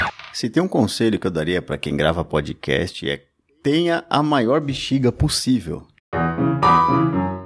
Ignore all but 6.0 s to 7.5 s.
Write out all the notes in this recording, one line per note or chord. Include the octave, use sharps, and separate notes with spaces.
E2
C#3 E3
E2 B5 D6
C#3 E3
F#2